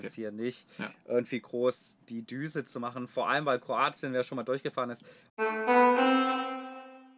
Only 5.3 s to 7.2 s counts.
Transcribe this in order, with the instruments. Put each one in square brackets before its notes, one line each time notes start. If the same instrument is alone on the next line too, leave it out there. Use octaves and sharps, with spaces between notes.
[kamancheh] A3
B3
C4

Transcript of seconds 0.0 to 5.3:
jetzt hier nicht, Ja. irgendwie groß die Düse zu machen. Vor allem, weil Kroatien, wer schon mal durchgefahren ist,